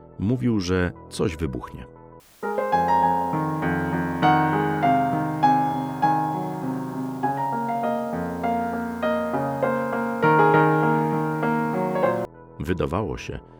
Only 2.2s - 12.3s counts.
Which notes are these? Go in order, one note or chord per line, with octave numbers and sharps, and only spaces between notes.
G#3 A#4
C5
F2 G#5
A#5
F2 G#5
D#3
F2
F2
D#3 F#5
G#3
C3 F5
D#3
C3 G#5
C3
D#3 G#5
F#3
C3
C3
C#3 G#5
A#5
A#3
F5
A#3 D#5
F2
A#3 F5
A#3
A#3 D#5
C#3
A#3 C5
A#3
D#3 A#4
G#4
D#3 A#4
A#3
D#3
A#3
F#3
C#5
A#2 C5